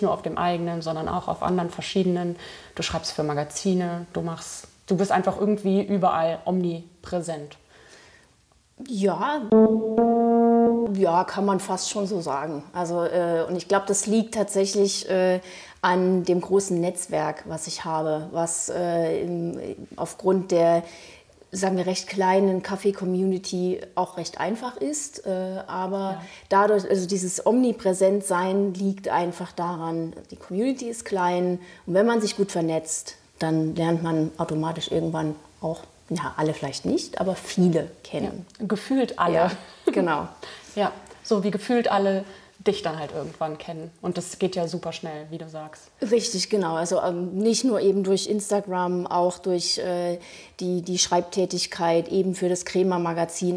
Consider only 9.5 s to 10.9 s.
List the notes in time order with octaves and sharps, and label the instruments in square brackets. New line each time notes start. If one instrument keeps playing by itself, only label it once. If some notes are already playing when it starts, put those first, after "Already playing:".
[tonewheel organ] A3
A#3